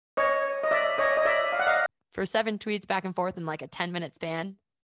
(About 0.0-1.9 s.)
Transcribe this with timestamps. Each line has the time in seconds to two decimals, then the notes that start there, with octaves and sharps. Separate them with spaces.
0.17 C#5 D#5
0.63 D#5
0.71 D5 E5
0.98 C#5 D#5
1.17 D#5
1.25 D5 E5
1.52 F5
1.59 F#5
1.67 D#5 F5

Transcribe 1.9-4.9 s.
for seven tweets back and forth in like a 10 minute span,